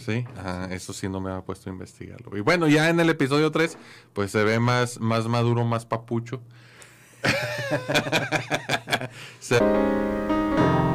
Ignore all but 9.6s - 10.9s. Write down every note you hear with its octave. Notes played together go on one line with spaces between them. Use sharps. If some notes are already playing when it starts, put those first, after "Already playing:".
Already playing: G#3 C#4 D#4 G4 C5 D#5
C#4
D#4
C#4
F2 C3 D#3 D#4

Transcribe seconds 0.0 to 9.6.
Sí, ajá, eso sí no me ha puesto a investigarlo. Y bueno, ya en el episodio 3, pues se ve más, más maduro, más papucho. se